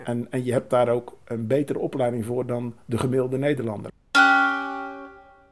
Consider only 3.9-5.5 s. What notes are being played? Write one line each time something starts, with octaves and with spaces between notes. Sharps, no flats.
C#4 G4 F#6